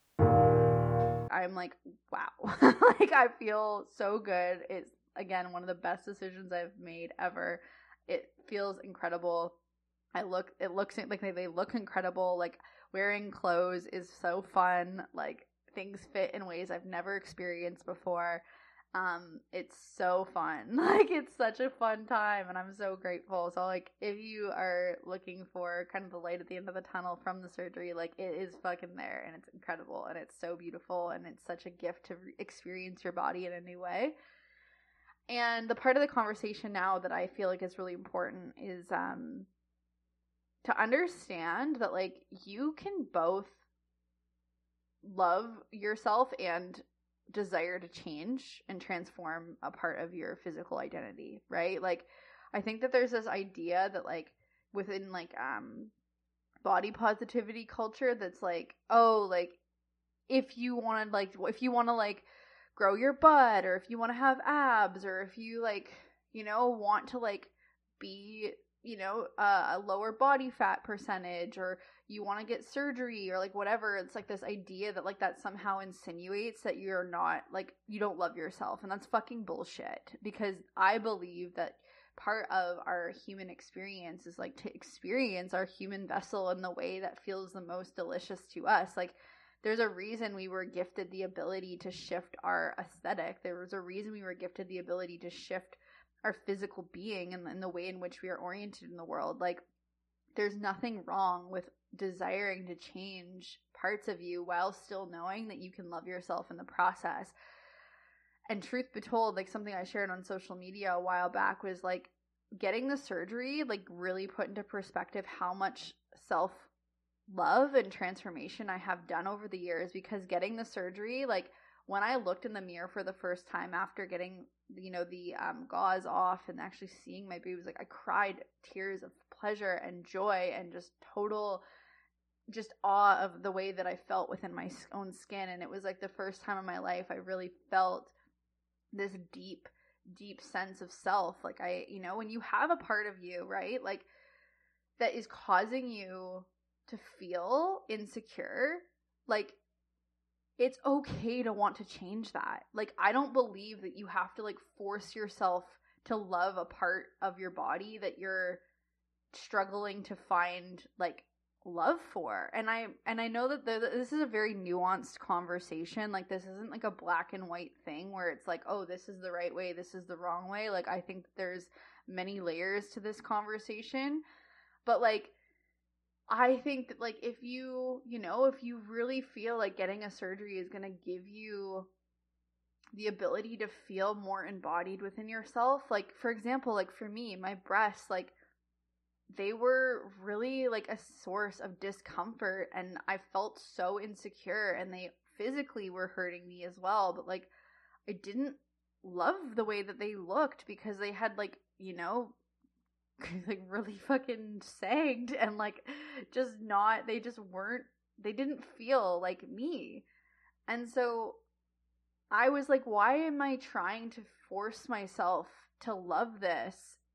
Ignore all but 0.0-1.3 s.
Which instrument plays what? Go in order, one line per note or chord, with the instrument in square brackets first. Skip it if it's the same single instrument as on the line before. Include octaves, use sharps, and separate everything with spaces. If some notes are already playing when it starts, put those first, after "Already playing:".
[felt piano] D#2 A#2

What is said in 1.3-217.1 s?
I'm like, wow. like I feel so good. It's again one of the best decisions I've made ever. It feels incredible. I look it looks like they look incredible. Like wearing clothes is so fun. Like things fit in ways I've never experienced before. Um, it's so fun. Like it's such a fun time and I'm so grateful. So like if you are looking for kind of the light at the end of the tunnel from the surgery, like it is fucking there and it's incredible and it's so beautiful and it's such a gift to experience your body in a new way. And the part of the conversation now that I feel like is really important is um to understand that like you can both love yourself and desire to change and transform a part of your physical identity, right? Like I think that there's this idea that like within like um body positivity culture that's like, oh, like if you want to like if you want to like grow your butt or if you want to have abs or if you like, you know, want to like be you know, uh, a lower body fat percentage or you want to get surgery or like whatever. It's like this idea that like that somehow insinuates that you're not like you don't love yourself. And that's fucking bullshit because I believe that part of our human experience is like to experience our human vessel in the way that feels the most delicious to us. Like there's a reason we were gifted the ability to shift our aesthetic. There was a reason we were gifted the ability to shift our physical being and, and the way in which we are oriented in the world. Like, there's nothing wrong with desiring to change parts of you while still knowing that you can love yourself in the process. And truth be told, like something I shared on social media a while back was like getting the surgery, like really put into perspective how much self love and transformation I have done over the years because getting the surgery, like when I looked in the mirror for the first time after getting you know the um, gauze off and actually seeing my boobs like i cried tears of pleasure and joy and just total just awe of the way that i felt within my own skin. And it was like the first time in my life i really felt this deep deep sense of self. Like i you know when you have a part of you right like that is causing you to feel insecure like it's okay to want to change that. Like I don't believe that you have to like force yourself to love a part of your body that you're struggling to find like love for. And i and i know that the, this is a very nuanced conversation. Like this isn't like a black and white thing where it's like oh this is the right way this is the wrong way. Like i think there's many layers to this conversation. But like I think that like if you, you know, if you really feel like getting a surgery is going to give you the ability to feel more embodied within yourself, like for example, like for me, my breasts like they were really like a source of discomfort and I felt so insecure and they physically were hurting me as well, but like I didn't love the way that they looked because they had like, you know, like really fucking sagged and like just not they just weren't they didn't feel like me. And so I was like why am I trying to force myself to love this?